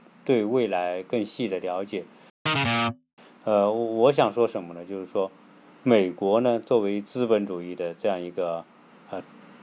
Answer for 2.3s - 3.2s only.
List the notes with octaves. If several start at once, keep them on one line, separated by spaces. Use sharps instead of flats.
D#3
C#3
A#2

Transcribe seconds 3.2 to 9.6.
呃，我我想说什么呢？就是说，美国呢，作为资本主义的这样一个呃